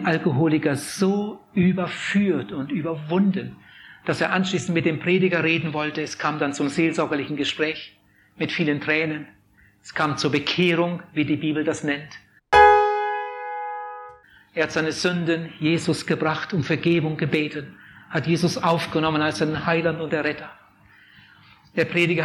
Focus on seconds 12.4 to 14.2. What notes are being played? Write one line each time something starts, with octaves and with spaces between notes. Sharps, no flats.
G#4 B4 G#5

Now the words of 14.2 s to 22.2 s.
Er hat seine Sünden Jesus gebracht, um Vergebung gebeten, hat Jesus aufgenommen als seinen Heiland und Erretter. Der Prediger